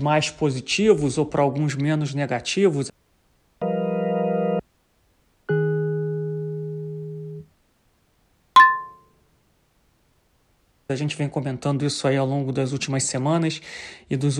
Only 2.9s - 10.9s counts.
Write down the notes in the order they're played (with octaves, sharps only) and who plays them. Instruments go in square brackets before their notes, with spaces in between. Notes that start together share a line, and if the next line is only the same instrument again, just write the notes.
[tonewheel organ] F3 G3 A#4 B4 D#5 F5
[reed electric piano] D#3 G#4 F#6
[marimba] C6 A6